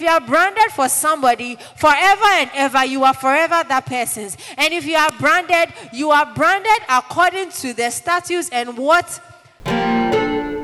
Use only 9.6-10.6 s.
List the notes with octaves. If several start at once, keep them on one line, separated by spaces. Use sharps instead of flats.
F3 G3 A#3
D4 A4